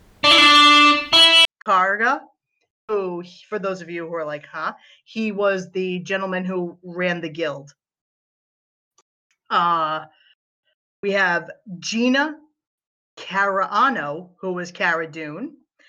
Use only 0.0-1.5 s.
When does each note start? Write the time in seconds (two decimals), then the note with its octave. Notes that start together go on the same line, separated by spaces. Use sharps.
0.24 D4
0.31 E4
0.38 D4
1.13 E4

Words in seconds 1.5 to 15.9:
Karga, who, for those of you who are like, huh, he was the gentleman who ran the guild. Uh, we have Gina Carano, who was Cara Dune.